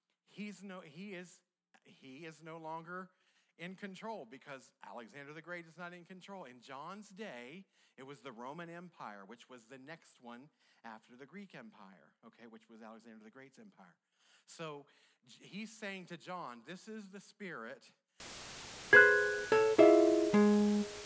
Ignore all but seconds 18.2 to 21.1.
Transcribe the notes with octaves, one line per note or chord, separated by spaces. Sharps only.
G#4 B4 C5 F#6 G#6
A4 C#5
E4 F4 G#4 D#5 E5
G#3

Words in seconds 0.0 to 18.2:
he's no, he, is, he is no longer in control because Alexander the Great is not in control. In John's day, it was the Roman Empire, which was the next one after the Greek Empire, okay, which was Alexander the Great's empire. So he's saying to John, This is the spirit